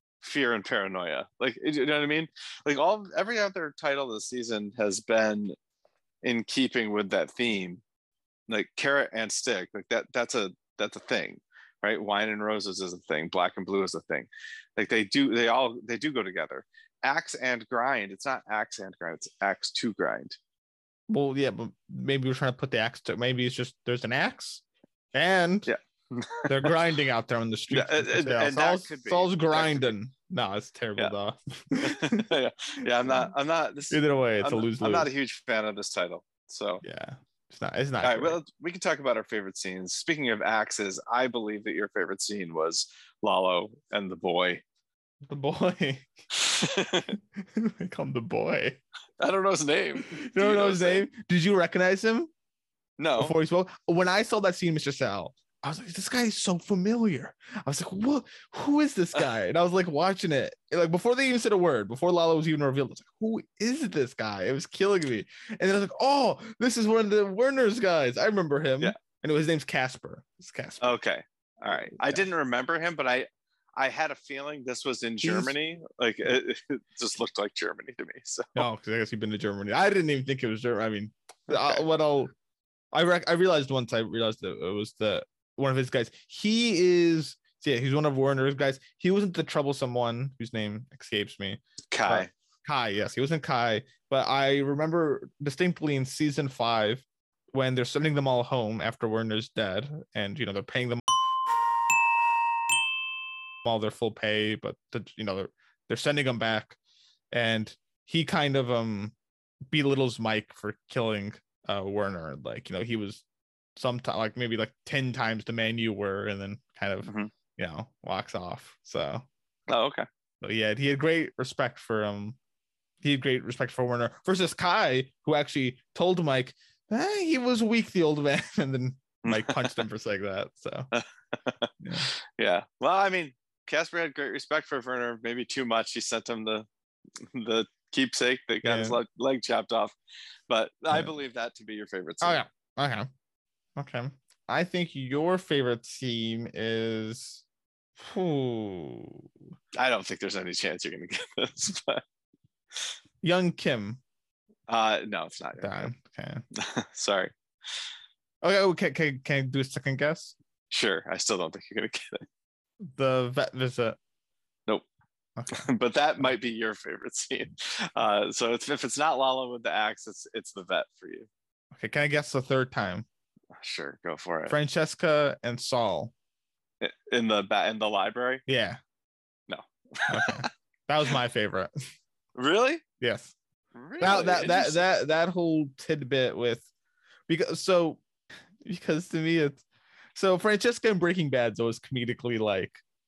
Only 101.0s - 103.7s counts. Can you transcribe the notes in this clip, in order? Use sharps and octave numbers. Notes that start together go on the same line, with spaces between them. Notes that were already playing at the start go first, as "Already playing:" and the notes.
C6
A#5
E7
E7 G7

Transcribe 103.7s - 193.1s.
all their full pay, but the, you know they're they're sending them back, and he kind of um belittles Mike for killing uh Werner, like you know he was sometime like maybe like ten times the man you were, and then kind of Mhm. You know walks off. So Oh, okay. but yeah, he had great respect for um he had great respect for Werner versus Kai, who actually told Mike eh, he was weak, the old man, and then Mike punched him for saying that. So yeah. Yeah. Well, I mean, Casper had great respect for Werner. Maybe too much. He sent him the the keepsake that got his leg, leg chopped off. But I Yeah. believe that to be your favorite. Scene. Oh yeah. Okay. Okay. I think your favorite team is I don't think there's any chance you're gonna get this. But Young Kim. uh, no, it's not. Darn. Okay. Sorry. Okay. Okay. Can, can I do a second guess? Sure. I still don't think you're gonna get it. The vet visit. Nope. Okay. But that might be your favorite scene. Uh, so it's, if it's not Lalo with the axe, it's it's the vet for you. Okay. Can I guess the third time? Sure, go for it. Francesca and Saul. In the ba- in the library. Yeah. No. Okay. that was my favorite. Really? Yes. Really? That that that that that whole tidbit with because so because to me it's so Francesca in Breaking Bad's always comedically like